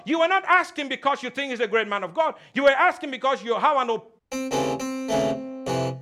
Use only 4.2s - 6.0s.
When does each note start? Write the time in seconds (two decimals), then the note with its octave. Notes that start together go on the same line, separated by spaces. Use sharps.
4.32 C4
4.51 D#2 C#3 E3 A3 C4
4.80 C4
5.09 D#2 C#3 E3 A3
5.67 F2 C3 E3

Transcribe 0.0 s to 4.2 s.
you are not asking because you think he's a great man of God. You are asking because you have an